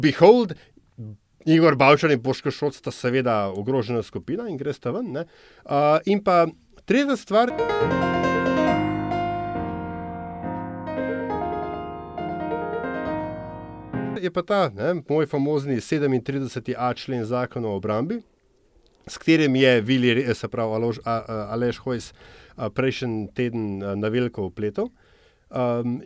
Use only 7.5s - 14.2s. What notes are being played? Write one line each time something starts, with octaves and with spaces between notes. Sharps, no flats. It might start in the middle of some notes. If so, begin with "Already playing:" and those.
Already playing: G#1 G#2 D#3 A#3 D#4 F4 D#5
A#4
G#4
F2 C3 D#3 A#4
C4 C5
F4 F5
F4 F5
C4 C5
A#4
C4 C5
D#4 D#5
G#1 G#2 D#3 F4 F5
F4 F5
F1 F2 D#3 A#3
G#2 F3 C4 D#4
D#4 D#5
C4 C5
A#4
A#4
F1 D#2 D#3 A#3 D#4 G#4 G#5
F4 F5
G#4 G#5
F4 F5
F4 F5
F2 D#3 G#3 D#4 F4 F5
F4 F5
D#4 D#5
A#4
G#4
A#4
C4 C5
D#4 D#5
A#1 G#2 D#3 A#3 D#4 D#5
C3 F3 G#3 C4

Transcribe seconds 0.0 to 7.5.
behold, Igor Bavčar in Boško Šoc sta seveda ogrožena skupina in gresta ven. ne. Uh, in pa tretja stvar